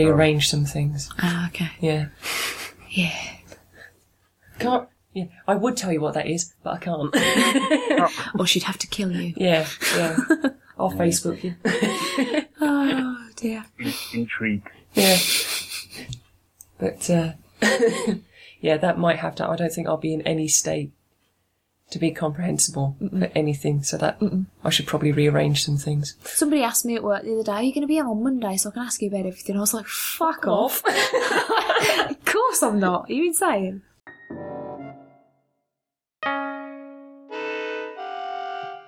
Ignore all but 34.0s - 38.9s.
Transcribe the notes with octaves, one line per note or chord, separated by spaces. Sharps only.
A#6
F#1 B2 D3 E3 G3 A6
F2 C#3 A3 F5
C#4 D#5
D#4 A4 B4
G4 F5 F#5